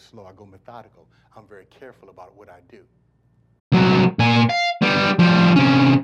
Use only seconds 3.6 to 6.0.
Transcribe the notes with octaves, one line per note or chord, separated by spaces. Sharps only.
C2 F#3
A#2 G#5
F5
G3 B3
F3 G3
C3 C#4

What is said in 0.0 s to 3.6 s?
slow. I go methodical. I'm very careful about what I do.